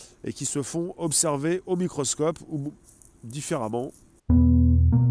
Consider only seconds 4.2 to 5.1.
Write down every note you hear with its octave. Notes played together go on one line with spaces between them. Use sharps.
E2 B2 B3
B2 A#3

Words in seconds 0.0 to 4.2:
et qui se font observer au microscope ou différemment